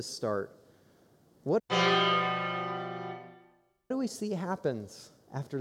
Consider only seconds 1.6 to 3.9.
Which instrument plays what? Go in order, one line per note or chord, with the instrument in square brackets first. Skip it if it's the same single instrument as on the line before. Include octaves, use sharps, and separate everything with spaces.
[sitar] B2 F3 G3